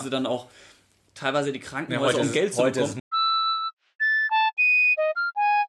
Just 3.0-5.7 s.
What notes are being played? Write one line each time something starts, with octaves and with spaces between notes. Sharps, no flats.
E6
A6
A5
D#7
D#5
F6
G#5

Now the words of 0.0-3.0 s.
sie dann auch teilweise die Ja, Krankenhäuser, heute um ist, Geld zu heute ist bekommen.